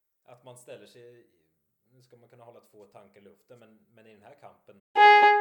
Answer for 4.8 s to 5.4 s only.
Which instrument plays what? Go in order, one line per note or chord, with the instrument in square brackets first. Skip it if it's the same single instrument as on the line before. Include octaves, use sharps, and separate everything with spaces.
[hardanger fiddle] G#4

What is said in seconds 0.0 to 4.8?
Att man ställer sig, nu ska man kunna hålla två tankar i luften, men, men i den här kampen,